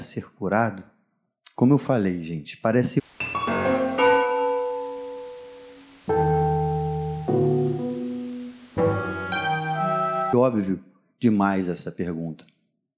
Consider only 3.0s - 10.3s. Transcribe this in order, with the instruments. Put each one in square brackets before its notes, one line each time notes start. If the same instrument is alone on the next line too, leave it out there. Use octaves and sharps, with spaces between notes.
[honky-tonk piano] E7
C#6
F#1
C4
[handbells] C#4 B4 A5 B5
[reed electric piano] E2 G2 D#3 A4 G5
A2 D3 B3 F4 F#4
B3
[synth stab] G#1 E3 G3 [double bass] F#2 [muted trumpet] C#4
[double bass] D#3 [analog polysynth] G5
[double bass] F#3 [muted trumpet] E5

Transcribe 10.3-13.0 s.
óbvio demais essa pergunta.